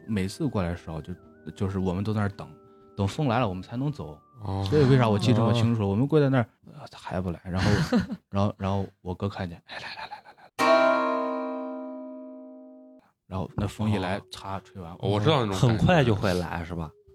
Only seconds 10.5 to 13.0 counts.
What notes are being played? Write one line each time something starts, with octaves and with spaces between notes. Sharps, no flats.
C4 D#4 E4 A#4 C5 C#5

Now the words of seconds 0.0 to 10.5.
每次过来烧就就是我们都在那儿等，等风来了我们才能走。啊所以为啥我记这么清楚？我们跪在那儿，还不来，然后然后然后我哥看见，哎来来来，